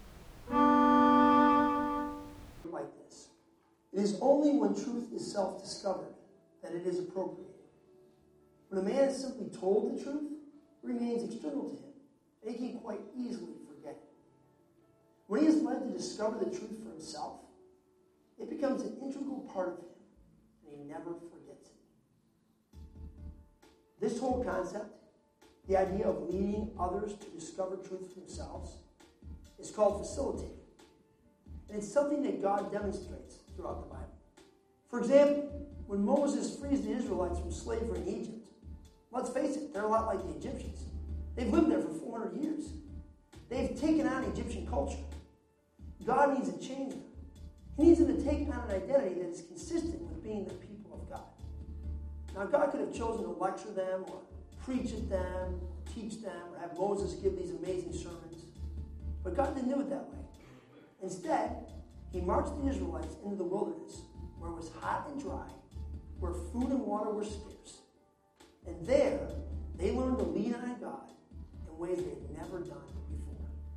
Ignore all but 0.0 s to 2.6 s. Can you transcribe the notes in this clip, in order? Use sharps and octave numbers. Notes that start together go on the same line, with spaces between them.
B3 D4